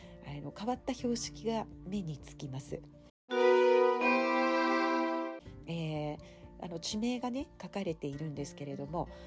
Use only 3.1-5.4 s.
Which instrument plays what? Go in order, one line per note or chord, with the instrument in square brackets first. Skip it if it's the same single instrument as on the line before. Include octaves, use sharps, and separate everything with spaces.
[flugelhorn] B3 [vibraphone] F#4 [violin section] A#4 B4
[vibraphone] B3 [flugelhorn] E4 [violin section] G4 C5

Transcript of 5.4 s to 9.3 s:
えー、あの地名がね書かれているんですけれども